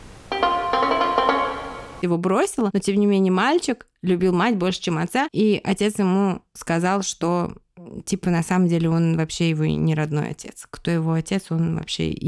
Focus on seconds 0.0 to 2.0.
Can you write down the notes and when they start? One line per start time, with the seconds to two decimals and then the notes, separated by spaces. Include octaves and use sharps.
0.32 G4
0.43 F4
0.73 C4
0.82 C#4
0.91 E4
1.01 F4
1.18 C4
1.29 C#4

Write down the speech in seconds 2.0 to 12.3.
его бросила, но тем не менее мальчик любил мать больше, чем отца, и отец ему сказал, что типа на самом деле он вообще его не родной отец. Кто его отец, он вообще и